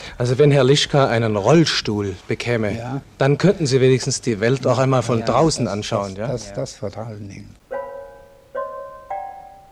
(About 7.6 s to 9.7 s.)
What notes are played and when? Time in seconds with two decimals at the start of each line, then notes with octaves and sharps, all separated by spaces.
7.71 A#4 C5 C#5 F5 G#5 B5
8.55 C5 C#5 D#5 C6
9.10 D5 F#5 G5 A#5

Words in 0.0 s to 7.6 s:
Also wenn Herr Lischka einen Rollstuhl bekäme, ja. dann könnten Sie wenigstens die Welt auch einmal von ja, draußen das, anschauen. Das, ja? das, das vor allen Dingen.